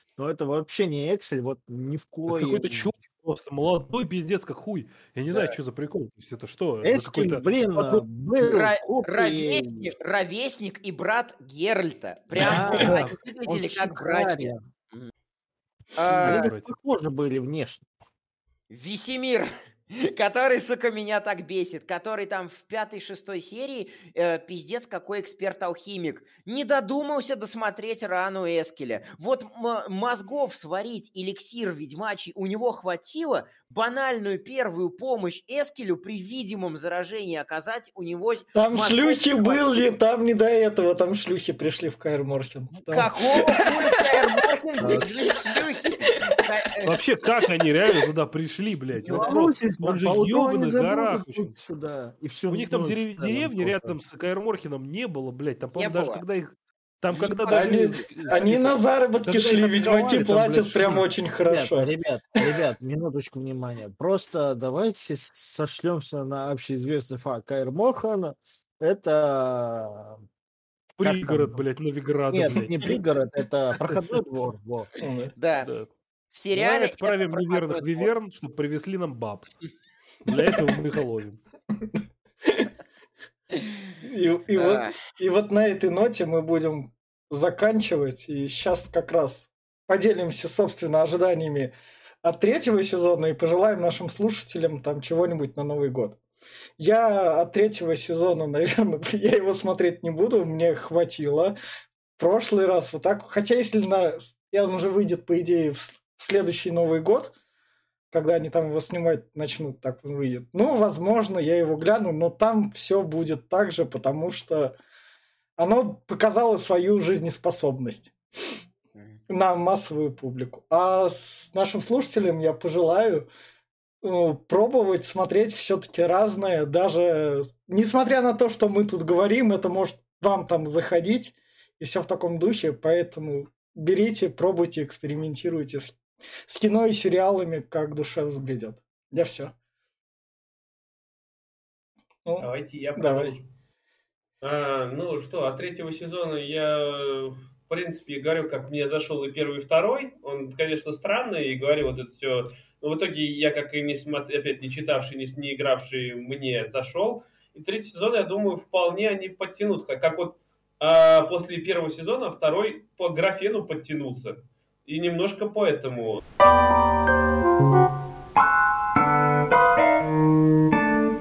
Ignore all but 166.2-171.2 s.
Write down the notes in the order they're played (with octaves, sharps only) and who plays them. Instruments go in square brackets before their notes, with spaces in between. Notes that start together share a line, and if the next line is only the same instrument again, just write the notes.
[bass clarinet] D#2 [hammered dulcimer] B3 G5 [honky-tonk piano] D5 [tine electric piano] B5 D6
[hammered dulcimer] A#5
[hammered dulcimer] C5 [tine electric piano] G6
[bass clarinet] F4
[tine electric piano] C#3
[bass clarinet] F#4 [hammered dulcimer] G4
[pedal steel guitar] G#5 C6 C#6 E6 F#6
D3 B3 D4 F#5 E6
B4 F5 B5 C6 D#6
D#4 D5 E5 F5
D#3
A3 D4 A5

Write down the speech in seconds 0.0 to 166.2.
но это вообще не Эксель, вот ни в Это коем. какой-то чувак просто молодой пиздец как хуй. Я не знаю, что за прикол. То есть это что? Это Эскель, какой-то- блин, подруг- был Ра- ровесник, ровесник и брат Геральта. Прям Да, выглядели как братья. А, Они даже похожи были внешне. Весемир, который, сука, меня так бесит, который там в пятой-шестой серии э, пиздец какой эксперт-алхимик. Не додумался досмотреть рану Эскеля. Вот мозгов сварить эликсир ведьмачий у него хватило, банальную первую помощь Эскелю при видимом заражении оказать у него... Там мозгов шлюхи хватило. были, там не до этого, там шлюхи пришли в Каэр Морхен. Там- Какого хуя Каэр Морхен пришли шлюхи? Вообще, как они реально туда пришли, блядь? Просто. Белорусия, он же забудут горах сюда. И всю У них там деревни рядом с Каэрморхеном не было, блядь. Там, по-моему, Не даже было. когда их... Там, когда было. Они, они на заработки шли, ведьмаки платят блядь, прям шли. очень Ребят, хорошо. ребят, ребят, минуточку внимания. Просто давайте сошлемся на общеизвестный факт. Каир Мохан это... Пригород, блядь, Новиграда, Нет, блядь. не пригород, это проходной двор. во. Да, Да. В сериале... Мы отправим это виверн, чтобы привезли нам баб. Для этого мы их ловим. И, и вот, А, и вот на этой ноте мы будем заканчивать. И сейчас как раз поделимся, собственно, ожиданиями от третьего сезона и пожелаем нашим слушателям там чего-нибудь на Новый год. Я от третьего сезона, наверное, я его смотреть не буду, мне хватило. В прошлый раз вот так, хотя если на, он уже выйдет, по идее, в, в следующий Новый год, когда они там его снимать начнут, так он выйдет. Ну, возможно, я его гляну, но там все будет так же, потому что оно показало свою жизнеспособность на массовую публику. А с нашим слушателям я пожелаю ну, пробовать смотреть все-таки разное, даже несмотря на то, что мы тут говорим, это может вам там заходить и все в таком духе, поэтому берите, пробуйте, экспериментируйте с, с кино и сериалами, как душа взбредет. Я все. Ну, Давайте я Давай. продолжу. А, ну что, от третьего сезона я, в принципе, говорю, как мне зашел и первый, и второй. Он, конечно, странный, и говорю вот это все. Но в итоге я, как и не смотр... опять не читавший, не, не игравший, мне зашел. И третий сезон, я думаю, вполне они подтянут. Как, как вот а, после первого сезона второй по графену подтянулся. И немножко по этому.